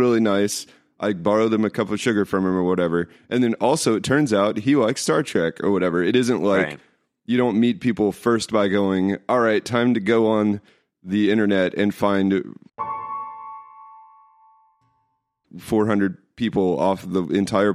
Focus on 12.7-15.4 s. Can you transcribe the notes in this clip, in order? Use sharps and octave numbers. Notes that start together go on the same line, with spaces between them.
A5 C6 C#6